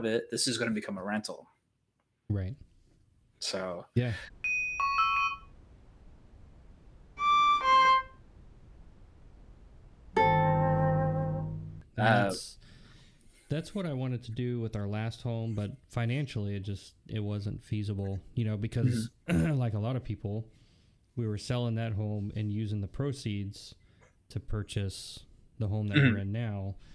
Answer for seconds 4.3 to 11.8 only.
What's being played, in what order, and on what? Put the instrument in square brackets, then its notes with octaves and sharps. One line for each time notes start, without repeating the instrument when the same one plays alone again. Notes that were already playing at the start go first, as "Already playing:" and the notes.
[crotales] D#7
C#6
E6
D#7
[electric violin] D6
C5
[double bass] G1 D#3 [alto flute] C4 [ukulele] A4